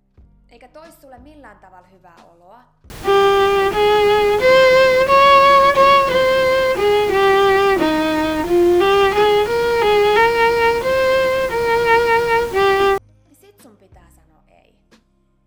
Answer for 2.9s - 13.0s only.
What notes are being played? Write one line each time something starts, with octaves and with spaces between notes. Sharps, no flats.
G4
G#4
C5
C#5
C#5
C5
G#4
G4
D#4
F4
G4
G#4
A#4
G#4
A#4
C5
A#4
G4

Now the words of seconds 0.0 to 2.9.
eikä tois sulle millään tavalla hyvää oloa,